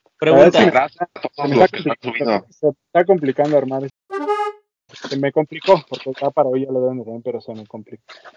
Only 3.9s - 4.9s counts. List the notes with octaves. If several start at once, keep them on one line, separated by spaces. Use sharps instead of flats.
G4
D4
G#4